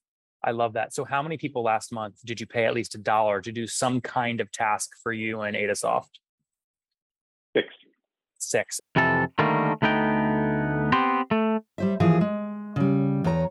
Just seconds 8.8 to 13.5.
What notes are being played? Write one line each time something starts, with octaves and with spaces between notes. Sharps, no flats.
F2 C3 E3 A4
D3 D#3 G3 A3 A#3
D2 A3 B3 D#4 G5
B3 C4 G4 C5
A3
G3 C5 E5
D#2 E3 F3 G#4 F5
G#3
C#3 G3
E2 C#5 A#5